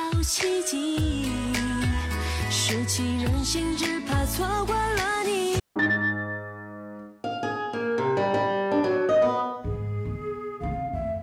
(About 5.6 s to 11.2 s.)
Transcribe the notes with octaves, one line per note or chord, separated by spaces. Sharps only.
G#2 A6
F5
G#4
A#3
C3
G3
G3
D4
F#3
D#5
B3
G#2 G#4
B2
C3 C4 F5
F2 A3 E5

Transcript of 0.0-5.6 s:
奇迹，拾起任性，只怕错过了你。